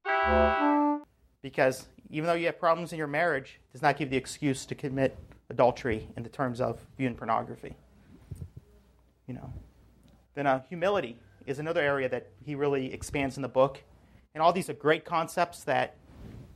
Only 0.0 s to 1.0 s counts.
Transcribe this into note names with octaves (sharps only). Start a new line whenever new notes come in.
E4 F#4 G4
D2
D4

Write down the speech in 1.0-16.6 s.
Because even though you have problems in your marriage, it does not give you the excuse to commit adultery in the terms of viewing pornography. You know. Then uh, humility is another area that he really expands in the book. And all these are great concepts that